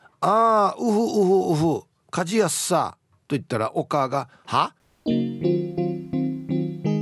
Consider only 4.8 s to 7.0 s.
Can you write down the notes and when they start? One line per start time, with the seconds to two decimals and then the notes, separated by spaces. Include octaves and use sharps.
5.06 C#3 F#3 A#3 D#4
5.41 D#3 F#3 C4 F4
5.78 D#3 F#3 C4 F4
6.13 D#3 F#3 C4 F4
6.49 D#3 F#3 C4 F4
6.84 D#3 G#3 D#4 G#4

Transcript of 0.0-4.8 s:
「ああウフウフウフ火事やっさ」と言ったらお母が「は？